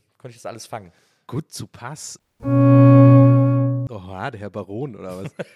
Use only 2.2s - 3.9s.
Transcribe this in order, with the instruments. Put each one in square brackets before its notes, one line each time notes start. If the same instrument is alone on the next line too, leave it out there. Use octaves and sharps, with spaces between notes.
[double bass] B2 C#4